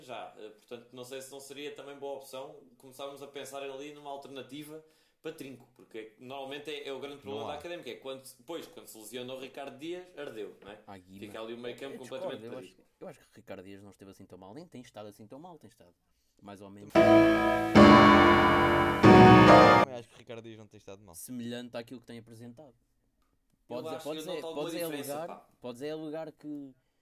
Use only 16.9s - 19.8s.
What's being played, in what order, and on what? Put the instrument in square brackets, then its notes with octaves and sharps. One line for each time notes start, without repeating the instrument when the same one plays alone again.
[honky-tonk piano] A1 E4
F1 C#2 D4 D5 C#6
D2 G#2 B2 D#3 F#3 G#3
A#4 C5 D5 D#5 F5 G#5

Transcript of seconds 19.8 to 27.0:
Também acho que o Ricardo Dias não tem estado mal. semelhante àquilo que tem apresentado. Podes, que podes, é, podes, é pá. podes é alegar que,